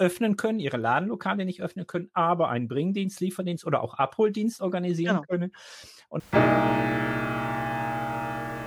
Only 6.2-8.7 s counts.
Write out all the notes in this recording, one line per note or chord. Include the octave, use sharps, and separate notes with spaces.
C2 A#2 G#3 D#4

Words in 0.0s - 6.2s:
öffnen können, ihre Ladenlokale nicht öffnen können, aber einen Bringdienst, Lieferdienst oder auch Abholdienst organisieren genau. können. Und